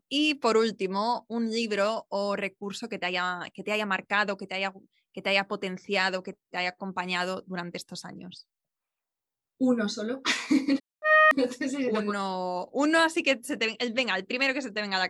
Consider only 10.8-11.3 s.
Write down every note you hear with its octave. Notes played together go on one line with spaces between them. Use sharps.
D#5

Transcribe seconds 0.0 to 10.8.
Y por último, un libro o recurso que te haya, que te haya marcado, que te haya, que te haya potenciado, que te haya acompañado durante estos años. Uno solo.